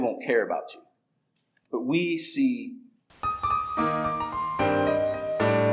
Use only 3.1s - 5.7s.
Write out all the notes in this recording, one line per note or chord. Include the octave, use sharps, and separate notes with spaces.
D#6
D6
D#6
D#3 A#3 D#4 D6
D6
A#5
C6
G2 D#3 G3 C4 G5
D#5
D#5
A2 G3 D4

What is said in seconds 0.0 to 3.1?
won't care about you. But we see